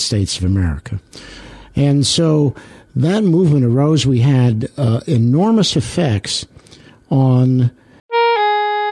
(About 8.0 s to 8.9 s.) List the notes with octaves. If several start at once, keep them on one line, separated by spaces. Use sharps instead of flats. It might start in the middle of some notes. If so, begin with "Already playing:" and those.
A#4
G#4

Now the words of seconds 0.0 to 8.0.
States of America. And so that movement arose. We had uh, enormous effects on